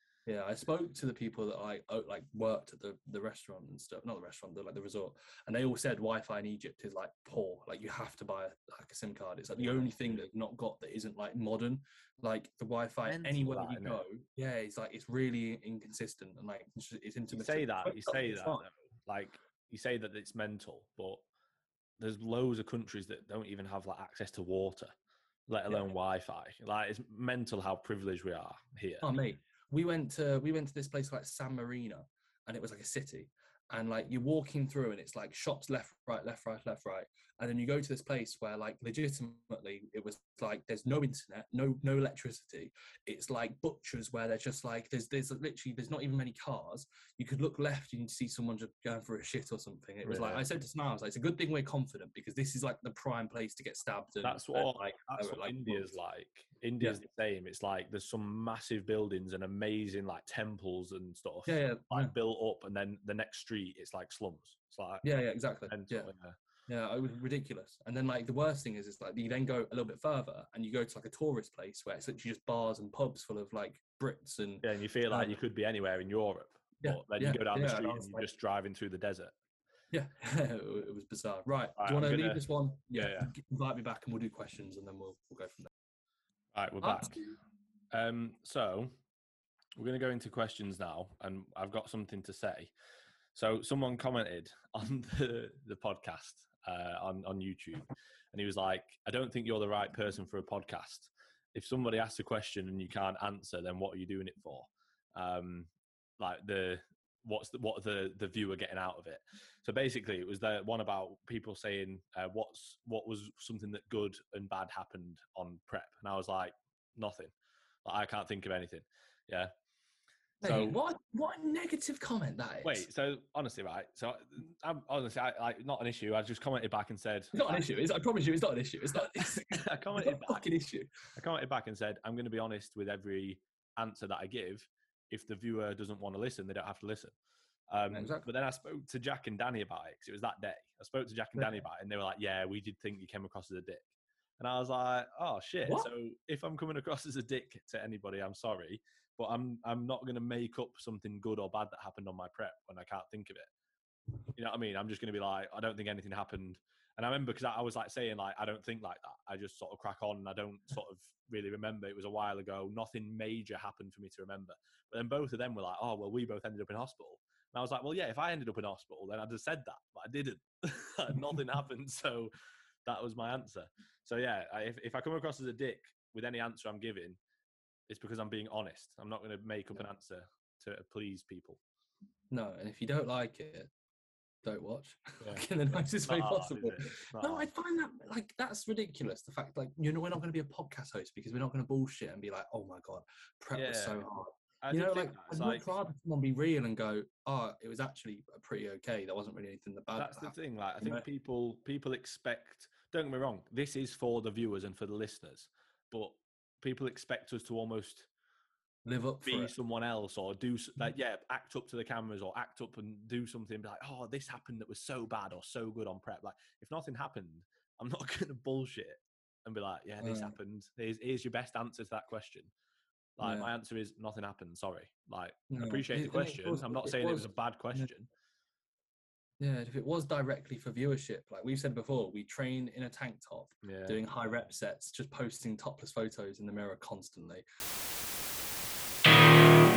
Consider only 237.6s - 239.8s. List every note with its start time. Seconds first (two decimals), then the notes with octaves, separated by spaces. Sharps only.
239.06 A#2 D#3